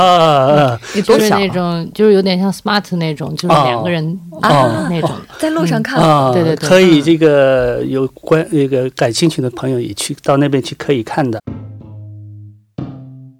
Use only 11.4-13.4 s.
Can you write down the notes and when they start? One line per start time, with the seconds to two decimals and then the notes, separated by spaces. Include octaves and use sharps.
11.47 G#2 C4
11.80 G#2
12.78 C3